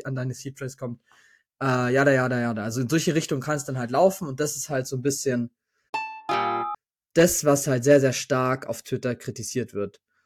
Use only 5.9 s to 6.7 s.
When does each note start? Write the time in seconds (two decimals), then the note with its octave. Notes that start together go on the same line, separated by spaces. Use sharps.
5.94 A5
6.29 A#2 G3 F4 G#5 D#6 E6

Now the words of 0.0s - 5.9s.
an deine Seed Phrase kommt. Äh, ja, ja, ja, ja. Also in solche Richtungen kann es dann halt laufen und das ist halt so ein bisschen